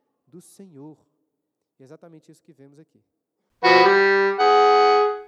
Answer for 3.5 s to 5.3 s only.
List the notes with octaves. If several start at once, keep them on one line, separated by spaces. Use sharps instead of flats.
F3 F#4 B4
G3
G#4 F#5